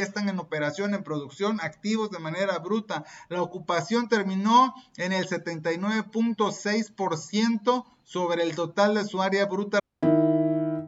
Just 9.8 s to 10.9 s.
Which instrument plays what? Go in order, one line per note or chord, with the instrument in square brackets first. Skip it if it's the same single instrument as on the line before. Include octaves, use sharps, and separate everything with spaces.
[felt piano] D#3 E4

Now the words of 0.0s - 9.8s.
están en operación, en producción, activos de manera bruta. La ocupación terminó en el 79.6% sobre el total de su área bruta